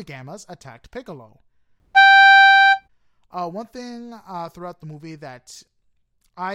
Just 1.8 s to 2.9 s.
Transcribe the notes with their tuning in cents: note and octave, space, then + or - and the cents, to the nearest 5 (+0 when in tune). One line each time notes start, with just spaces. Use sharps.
G5 +0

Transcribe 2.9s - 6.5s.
Uh, one thing uh, throughout the movie that I